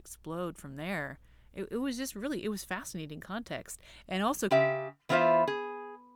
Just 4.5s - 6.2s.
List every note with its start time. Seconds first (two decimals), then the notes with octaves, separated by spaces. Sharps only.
4.51 C#3 G4 E5
5.09 E3 B3 D4 F4 C5 E5
5.47 G#4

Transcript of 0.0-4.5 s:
explode from there it, it was just really it was fascinating context and also